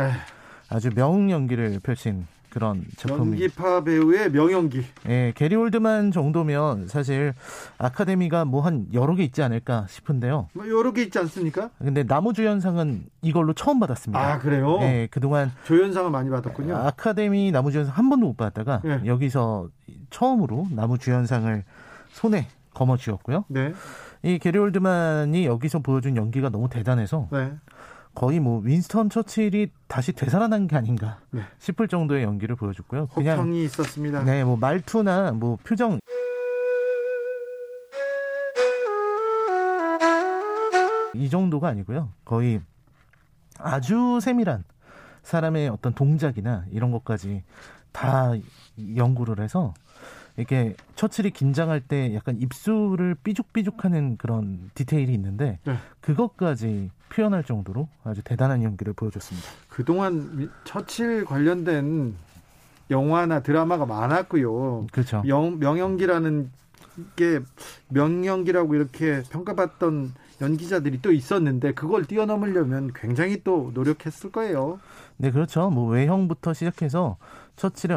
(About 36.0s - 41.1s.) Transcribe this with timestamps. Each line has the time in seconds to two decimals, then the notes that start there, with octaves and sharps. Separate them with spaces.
36.08 B4
37.94 C#5
38.55 B4
38.87 G#4
39.18 A4
39.48 F#4
39.79 E4
40.00 E4
40.21 F#4
40.42 G#4
40.57 A4
40.72 F#4
40.88 A4